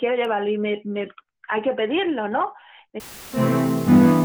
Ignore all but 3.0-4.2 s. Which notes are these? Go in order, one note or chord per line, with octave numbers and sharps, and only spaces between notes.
C3 E3 A3 C4
G2 E3 B3